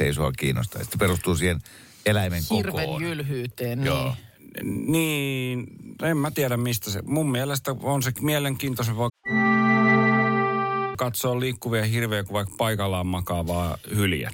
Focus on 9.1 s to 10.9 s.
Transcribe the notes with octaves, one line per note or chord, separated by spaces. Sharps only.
C3 A3 G4 B6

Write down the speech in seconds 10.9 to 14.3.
katsoa liikkuvia hirveä kuin vaikka paikallaan makaavaa hyljä.